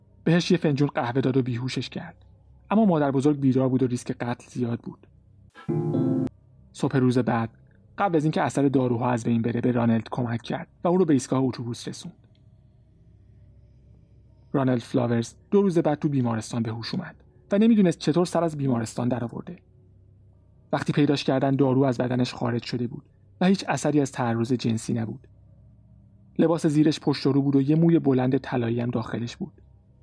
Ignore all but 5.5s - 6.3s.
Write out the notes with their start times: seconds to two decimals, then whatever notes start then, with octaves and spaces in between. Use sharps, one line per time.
5.68 A#2 D3 D#3
5.93 A2 C3 C4